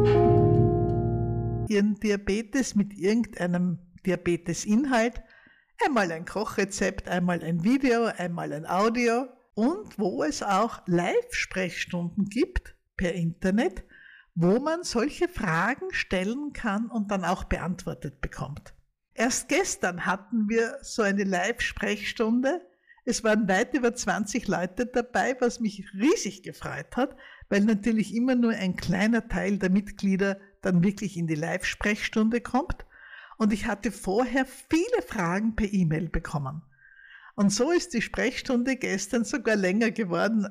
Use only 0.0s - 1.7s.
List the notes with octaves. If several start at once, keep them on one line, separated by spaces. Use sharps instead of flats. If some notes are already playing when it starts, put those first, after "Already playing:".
Already playing: A#1 G#4
F4
G#2 D#3
A#1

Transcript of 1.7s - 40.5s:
ihren Diabetes mit irgendeinem Diabetesinhalt. Einmal ein Kochrezept, einmal ein Video, einmal ein Audio und wo es auch Live-Sprechstunden gibt per Internet, wo man solche Fragen stellen kann und dann auch beantwortet bekommt. Erst gestern hatten wir so eine Live-Sprechstunde. Es waren weit über 20 Leute dabei, was mich riesig gefreut hat, weil natürlich immer nur ein kleiner Teil der Mitglieder dann wirklich in die Live-Sprechstunde kommt. Und ich hatte vorher viele Fragen per E-Mail bekommen. Und so ist die Sprechstunde gestern sogar länger geworden